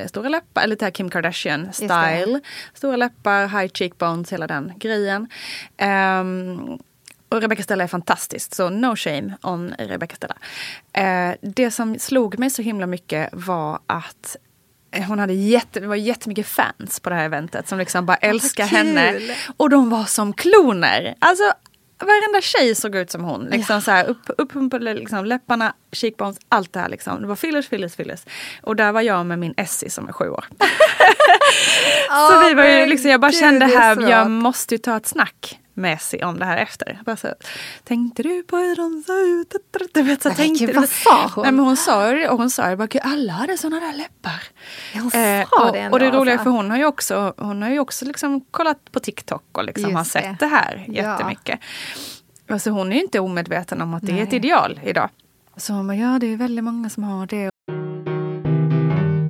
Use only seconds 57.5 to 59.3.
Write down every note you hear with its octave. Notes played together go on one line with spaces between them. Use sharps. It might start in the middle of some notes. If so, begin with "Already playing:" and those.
D#3 F#3
D#3 F#3
C3 D#3 E3
C3 E3
F#2
G2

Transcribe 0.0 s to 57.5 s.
Stora läppar, lite här Kim Kardashian style. Stora läppar, high cheekbones, hela den grejen. Um, och Rebecca Stella är fantastisk, så no shame on Rebecca Stella. Eh, det som slog mig så himla mycket var att hon hade jätte, det var jättemycket fans på det här eventet som liksom bara älskade henne. Och de var som kloner. Alltså varenda tjej såg ut som hon. Liksom ja. så här, upp, uppumpade liksom, läpparna, cheekbones, allt det här. Liksom. Det var fillers, fillers, fillers. Och där var jag med min Essie som är sju år. så vi var ju liksom, jag bara kände här, jag måste ju ta ett snack med sig om det här efter. Bara så, tänkte du på hur de såg ut? Du vet, så, tänkte Gud, vad sa hon? Nej, men hon sa det och hon sa det, alla hade sådana där läppar. hon sa eh, och, det ändå, och det roliga alltså. för hon har ju också, hon har ju också liksom kollat på TikTok och liksom har sett det, det här jättemycket. Ja. Alltså hon är ju inte omedveten om att det Nej. är ett ideal idag. Så hon bara, ja det är väldigt många som har det.